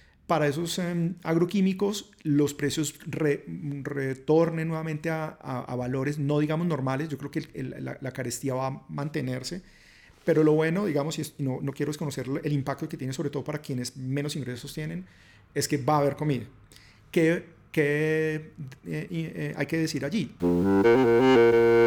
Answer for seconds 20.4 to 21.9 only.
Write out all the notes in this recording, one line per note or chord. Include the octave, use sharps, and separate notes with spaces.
F2
G2
A#2
C3
A#2
C3
A#2
A#2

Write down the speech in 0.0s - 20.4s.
para esos em, agroquímicos los precios retornen nuevamente a, valores no digamos normales. Yo creo que la, carestía va a mantenerse. Pero lo bueno, digamos, y no, no, quiero desconocer el impacto que tiene sobre todo para quienes menos ingresos tienen, es que va a haber comida. ¿Qué, qué eh, eh, hay que decir allí?